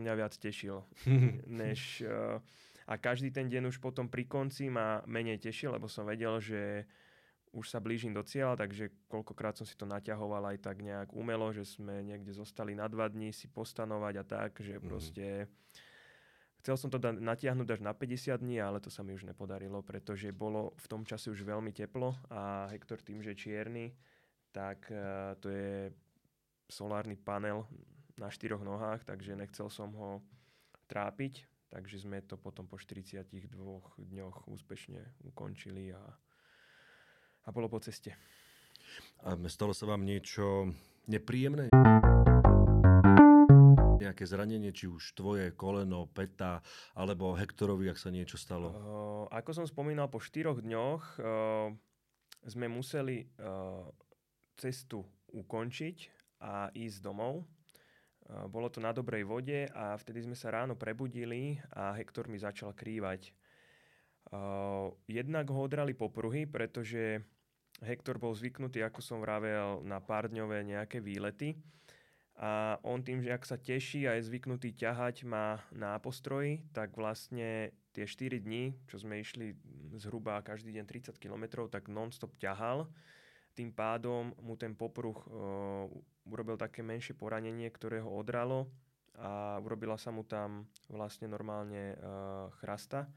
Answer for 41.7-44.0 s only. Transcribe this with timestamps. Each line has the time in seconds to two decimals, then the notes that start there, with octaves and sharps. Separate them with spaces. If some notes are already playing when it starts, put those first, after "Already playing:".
41.73 C3
41.85 A2
42.03 A#1
42.26 B1
42.44 G1
42.67 G#1
42.84 F#2
43.04 G2
43.19 D4
43.49 C#3
43.77 G#1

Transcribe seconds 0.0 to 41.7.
mňa viac tešil. než, uh, a každý ten deň už potom pri konci ma menej tešil, lebo som vedel, že už sa blížim do cieľa, takže koľkokrát som si to naťahoval aj tak nejak umelo, že sme niekde zostali na dva dní si postanovať a tak, že mm. proste Chcel som to da- natiahnuť až na 50 dní, ale to sa mi už nepodarilo, pretože bolo v tom čase už veľmi teplo a Hektor tým, že je čierny, tak uh, to je solárny panel na štyroch nohách, takže nechcel som ho trápiť, takže sme to potom po 42 dňoch úspešne ukončili a, a bolo po ceste. A stalo sa vám niečo nepríjemné,